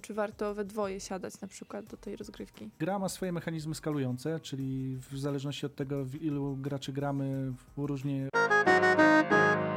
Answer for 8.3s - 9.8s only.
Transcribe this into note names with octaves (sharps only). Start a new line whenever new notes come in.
G#1 A#4
G#4
G#2 F#3 D#4 F#4
F#4
G#1 D#4
G#2 D#3 F#3 D#4 G#4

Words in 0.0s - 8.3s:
Czy warto we dwoje siadać na przykład do tej rozgrywki? Gra ma swoje mechanizmy skalujące, czyli w zależności od tego, w ilu graczy gramy, różnie,